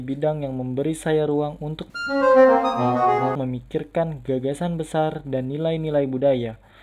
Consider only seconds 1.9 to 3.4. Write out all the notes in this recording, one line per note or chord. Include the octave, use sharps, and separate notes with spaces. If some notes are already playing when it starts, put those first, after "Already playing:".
F6
C#4
C5
C4
A#3
D#6
B2
F#4
G#4
C3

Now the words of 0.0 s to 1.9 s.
bidang yang memberi saya ruang untuk